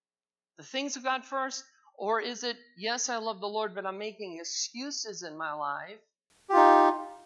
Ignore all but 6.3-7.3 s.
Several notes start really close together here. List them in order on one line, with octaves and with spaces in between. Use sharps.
G4 F4 D#4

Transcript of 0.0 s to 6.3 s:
The things of God first? Or is it, yes, I love the Lord, but I'm making excuses in my life